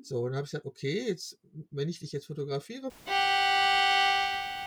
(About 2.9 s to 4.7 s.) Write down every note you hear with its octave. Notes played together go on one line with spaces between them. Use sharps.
G4 F#5